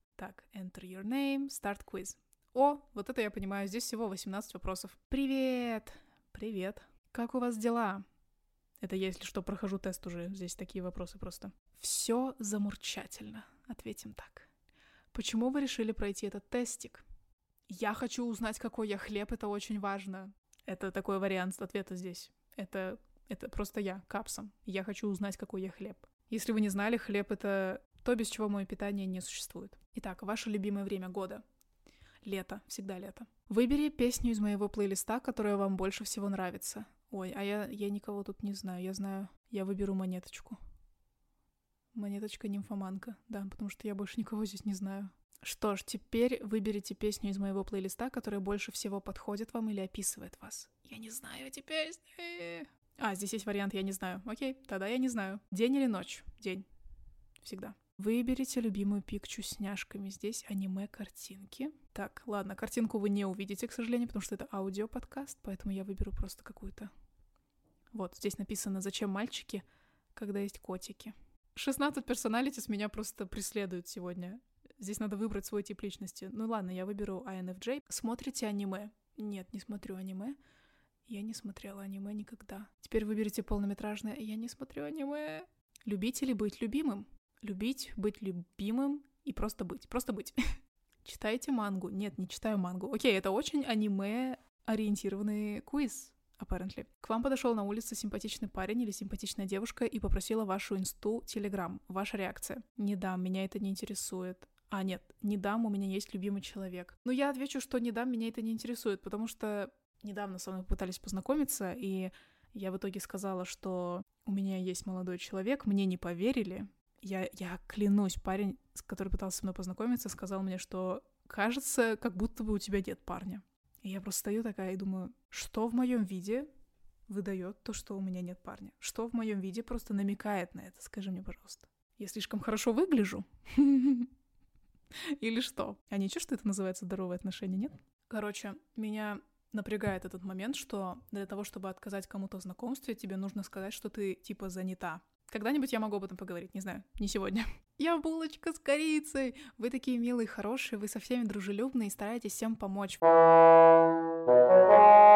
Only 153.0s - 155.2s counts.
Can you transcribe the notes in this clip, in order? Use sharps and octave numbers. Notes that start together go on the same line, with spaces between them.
E3
B2
F#3
G#3